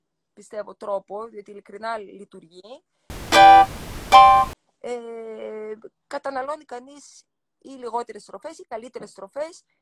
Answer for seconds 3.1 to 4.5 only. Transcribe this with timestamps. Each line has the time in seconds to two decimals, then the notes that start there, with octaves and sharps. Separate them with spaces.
3.32 E4 B4 D5 G5
4.12 D5 G5 C6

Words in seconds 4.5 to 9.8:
ε, καταναλώνει κανείς ή λιγότερες τροφές ή καλύτερες τροφές